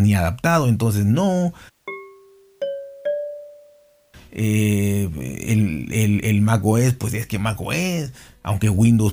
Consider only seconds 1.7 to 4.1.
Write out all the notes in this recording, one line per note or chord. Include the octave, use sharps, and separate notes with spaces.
G4
C#5
D5